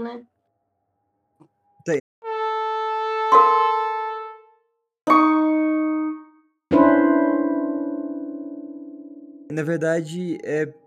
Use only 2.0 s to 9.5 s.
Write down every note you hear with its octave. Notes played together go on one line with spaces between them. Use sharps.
A4
A#4 F5 C6
D#4 C#6
C#4 D4 E4 B4 C5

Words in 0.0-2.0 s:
né? Tem,